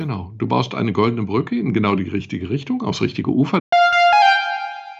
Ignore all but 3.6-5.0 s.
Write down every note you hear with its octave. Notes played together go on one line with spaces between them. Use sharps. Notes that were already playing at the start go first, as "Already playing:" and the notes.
F5
F5
G#5
G5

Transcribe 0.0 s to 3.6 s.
Genau. Du baust eine goldene Brücke in genau die richtige Richtung, aufs richtige Ufer.